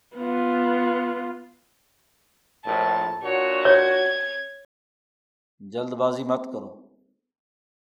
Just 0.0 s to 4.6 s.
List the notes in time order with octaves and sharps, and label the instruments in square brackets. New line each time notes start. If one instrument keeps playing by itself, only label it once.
[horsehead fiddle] B3 F4
[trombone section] A#1 A2 [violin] A5
[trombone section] A#2 D4 F#4 [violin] C#5
[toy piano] C#5 [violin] G#6